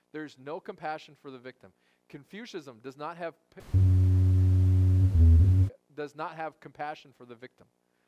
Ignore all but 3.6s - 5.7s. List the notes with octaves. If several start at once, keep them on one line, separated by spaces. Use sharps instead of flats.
F#2
E2
F#2